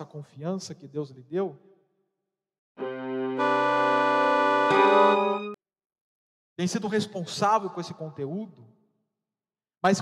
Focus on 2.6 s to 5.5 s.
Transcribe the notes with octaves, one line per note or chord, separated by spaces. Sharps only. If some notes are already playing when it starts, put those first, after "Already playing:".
C3
D4 B4
G3 G#3 C#4 D#6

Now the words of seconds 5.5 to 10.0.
Tem sido responsável com esse conteúdo? Mas